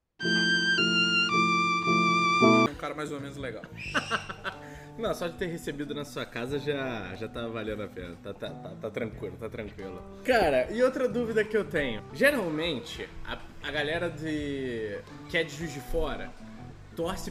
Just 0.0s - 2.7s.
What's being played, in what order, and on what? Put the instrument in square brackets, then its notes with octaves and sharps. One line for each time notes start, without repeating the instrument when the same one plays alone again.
[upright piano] F3 A3 E4 [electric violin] G6
[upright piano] F3 A3 E4 [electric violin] F6
[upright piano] F3 A3 E4 [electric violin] D6
[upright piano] F3 A3 E4 [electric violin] D6
[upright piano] B2 A3 E4 A4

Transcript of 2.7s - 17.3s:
é um cara mais ou menos legal. Não, só de ter recebido na sua casa já, já tá valendo a pena. Tá, tá, tá, tá tranquilo, tá tranquilo. Cara, e outra dúvida que eu tenho. Geralmente, a, a galera de que é de Juiz de Fora torce